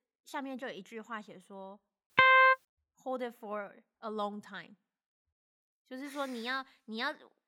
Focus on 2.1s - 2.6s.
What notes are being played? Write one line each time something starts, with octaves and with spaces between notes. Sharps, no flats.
C5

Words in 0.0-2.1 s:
下面就有一句话写说